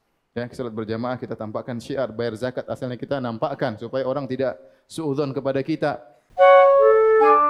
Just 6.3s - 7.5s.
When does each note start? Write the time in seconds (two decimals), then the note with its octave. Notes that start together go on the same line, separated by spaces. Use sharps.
6.37 C#5 F#5
6.77 A4
7.19 D4 G#5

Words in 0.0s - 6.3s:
Ya, sholat berjamaah kita tampakkan syiar. Bayar zakat, asalnya kita nampakkan. Supaya orang tidak suudon kepada kita.